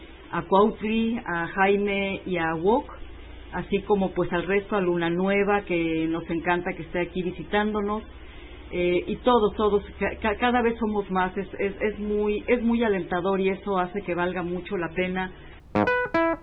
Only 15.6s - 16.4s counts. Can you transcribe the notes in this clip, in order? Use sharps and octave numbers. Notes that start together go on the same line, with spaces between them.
G#2
B4
E4